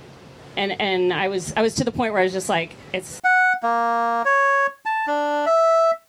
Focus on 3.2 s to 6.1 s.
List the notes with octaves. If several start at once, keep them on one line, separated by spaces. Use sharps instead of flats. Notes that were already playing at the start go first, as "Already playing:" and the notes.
F#5
A#3
C#5
A5
D4
E5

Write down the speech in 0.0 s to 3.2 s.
and and I was I was to the point where I was just like it's